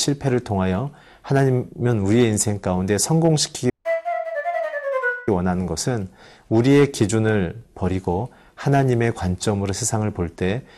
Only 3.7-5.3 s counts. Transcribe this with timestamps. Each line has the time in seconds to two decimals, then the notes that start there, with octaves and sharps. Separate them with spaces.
3.86 E5
4.05 F5
4.12 E5
4.25 E5
4.34 D5
4.45 F5
4.53 E5
4.63 D#5
4.72 D5
4.83 C#5
4.92 C5
5.02 B4